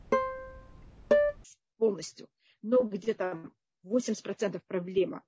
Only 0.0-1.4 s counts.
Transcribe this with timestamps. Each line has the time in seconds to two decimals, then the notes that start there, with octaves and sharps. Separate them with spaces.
0.12 C5
1.11 D5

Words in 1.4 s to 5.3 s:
полностью, но где-то 80% проблема